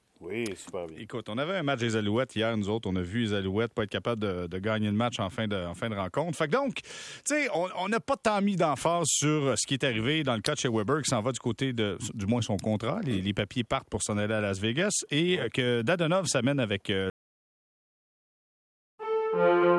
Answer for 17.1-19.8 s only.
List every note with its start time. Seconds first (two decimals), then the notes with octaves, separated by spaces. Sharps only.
19.01 A4
19.36 F3